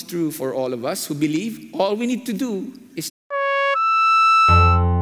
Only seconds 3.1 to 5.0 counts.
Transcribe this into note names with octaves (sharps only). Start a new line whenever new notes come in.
C#5
E6
F2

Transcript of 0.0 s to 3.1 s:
true for all of us who believe all we need to do is